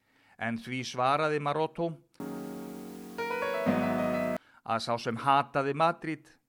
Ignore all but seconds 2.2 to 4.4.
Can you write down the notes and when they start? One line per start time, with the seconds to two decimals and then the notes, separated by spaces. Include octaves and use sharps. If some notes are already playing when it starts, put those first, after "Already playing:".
Already playing: D#2 D#3 F#3 A#3 C#4 G#4
3.18 A#4
3.30 B4
3.42 C#5
3.54 E5
3.66 G#1 G#2 F#3 B3 D#5
3.82 E5
3.98 D#5
4.14 E5